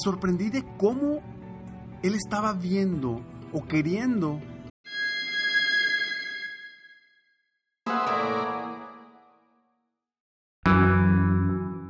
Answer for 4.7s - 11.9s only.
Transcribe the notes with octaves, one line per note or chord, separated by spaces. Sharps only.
G#6 C7
A#3 G#4 B4 C5 E5 F#5
A2 E3 E4 A#4 D5
F#2 E3